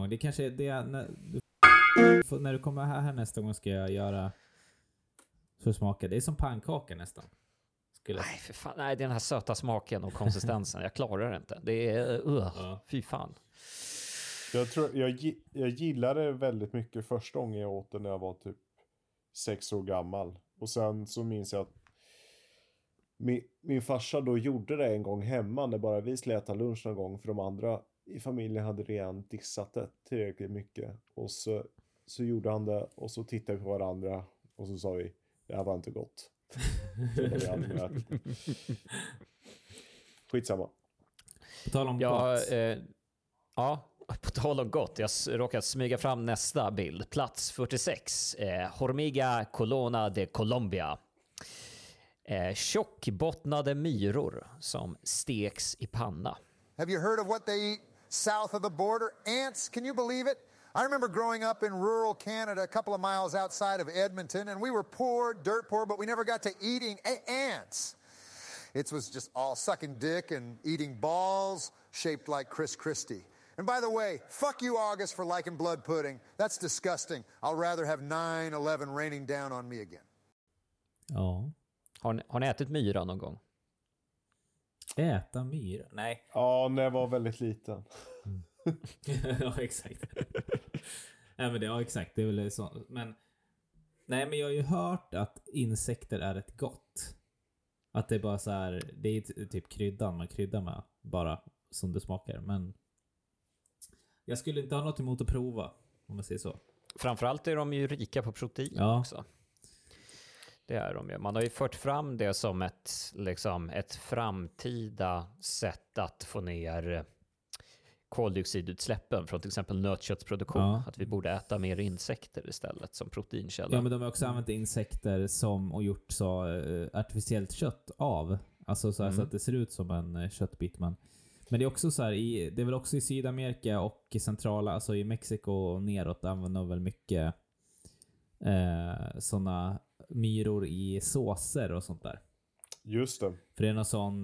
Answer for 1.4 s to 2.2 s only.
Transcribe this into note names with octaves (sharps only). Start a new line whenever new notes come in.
D#6 F6 F#6 G#6 C7 C#7
F3 A#3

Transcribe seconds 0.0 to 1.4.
gång. Det kanske är det, när, du